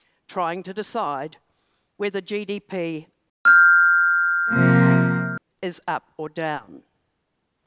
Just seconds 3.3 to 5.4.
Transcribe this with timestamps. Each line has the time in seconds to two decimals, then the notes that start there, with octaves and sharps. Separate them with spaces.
3.45 F6 G6
4.52 C3 F3 A#3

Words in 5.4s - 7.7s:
is up or down.